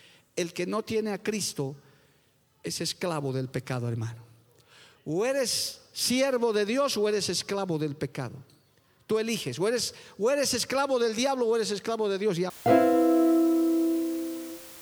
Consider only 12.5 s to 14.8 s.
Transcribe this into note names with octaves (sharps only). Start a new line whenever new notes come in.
C4 E4 G4 B4 C5 F5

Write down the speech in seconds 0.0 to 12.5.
El que no tiene a Cristo es esclavo del pecado, hermano. O eres siervo de Dios o eres esclavo del pecado. Tú eliges, o eres, o eres esclavo del diablo o eres esclavo de Dios, ya